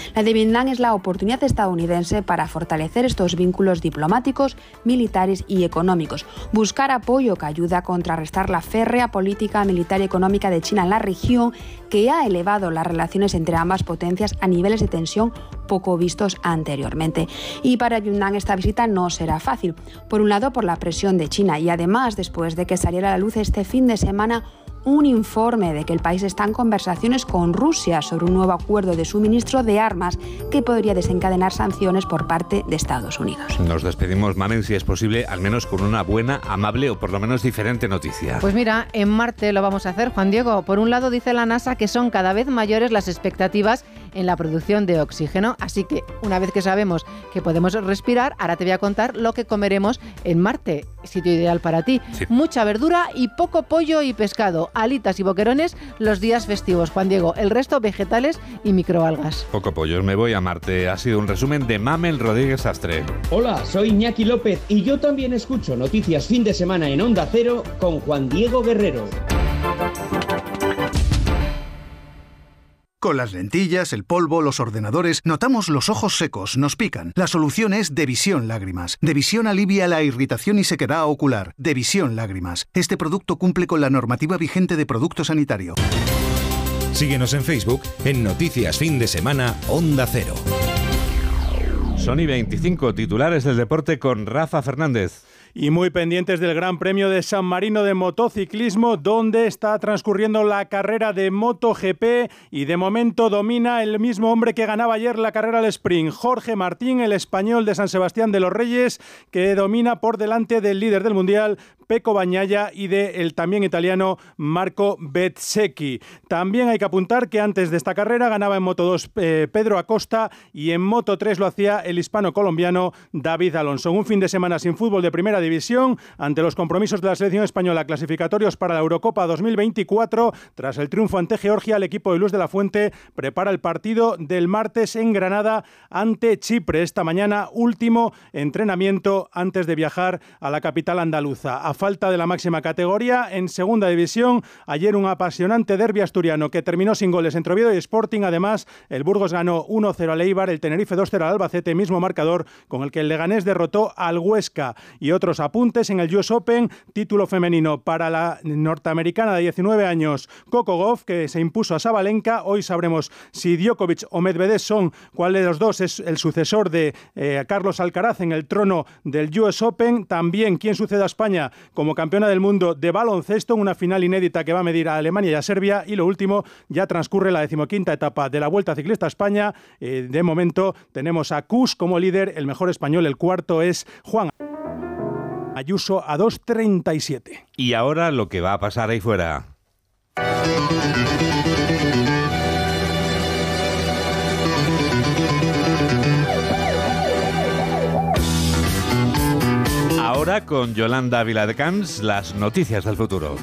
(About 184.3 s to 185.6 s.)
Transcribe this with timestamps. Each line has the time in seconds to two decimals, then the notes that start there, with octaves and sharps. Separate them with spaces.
184.40 D4
184.53 D#4
184.64 E2 E4
184.82 F4
184.98 C3 D#3 G#3 E4
185.15 F4
185.31 F#4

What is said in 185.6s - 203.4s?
Ayuso a 2.37. Y ahora lo que va a pasar ahí fuera. Ahora con Yolanda Viladecans, las noticias del futuro.